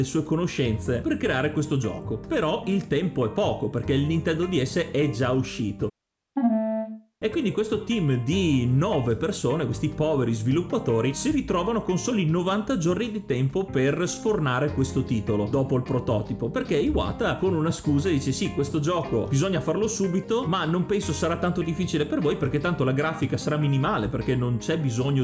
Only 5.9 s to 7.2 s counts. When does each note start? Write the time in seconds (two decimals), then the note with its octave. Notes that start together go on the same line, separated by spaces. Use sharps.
6.37 C#4
6.42 A#3
6.48 A3